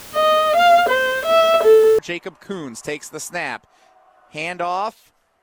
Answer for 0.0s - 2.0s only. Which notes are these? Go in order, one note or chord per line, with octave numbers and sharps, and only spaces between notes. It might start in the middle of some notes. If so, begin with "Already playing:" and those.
D#5
F5
C5
E5
A4